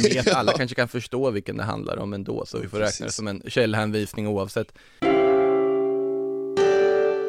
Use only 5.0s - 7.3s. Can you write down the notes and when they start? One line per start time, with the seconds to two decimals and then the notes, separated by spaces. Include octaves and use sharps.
5.02 C#4 E4 G4 C5 F5
6.57 F#3 G4 A4 D5